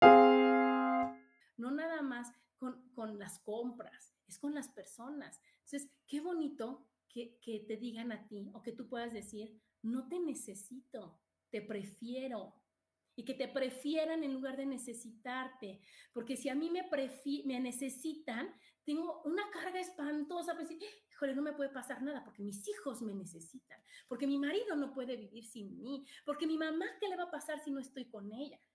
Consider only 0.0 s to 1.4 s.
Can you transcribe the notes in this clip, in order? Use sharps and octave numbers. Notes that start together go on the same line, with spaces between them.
C4 G#4 F5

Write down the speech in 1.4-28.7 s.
no nada más con, las compras, es con las personas. Entonces, qué bonito que, que te digan a ti o que tú puedas decir, no te necesito, te prefiero, y que te prefieran en lugar de necesitarte. Porque si a mí me, me necesitan, tengo una carga espantosa, pues, híjole, no me puede pasar nada porque mis hijos me necesitan, porque mi marido no puede vivir sin mí, porque mi mamá, ¿qué le va a pasar si no estoy con ella?